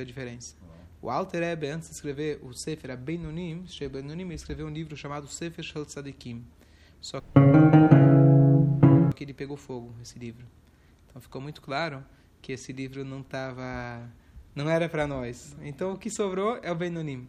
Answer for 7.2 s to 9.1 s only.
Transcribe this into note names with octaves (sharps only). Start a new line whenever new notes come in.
C#3
D#3
D#3
C#3 E3
C#3 E3